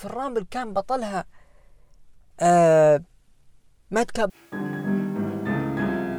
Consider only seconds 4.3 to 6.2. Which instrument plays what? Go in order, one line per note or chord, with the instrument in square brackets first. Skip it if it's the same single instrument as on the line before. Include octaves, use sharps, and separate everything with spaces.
[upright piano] F2 D3 G3 G#6
G#6
G1 G2 D#3 G3
G#1 G#2 E3 G3
C#2 C#3 E3 A3 A6
C2 C3 F3 G#3 G#6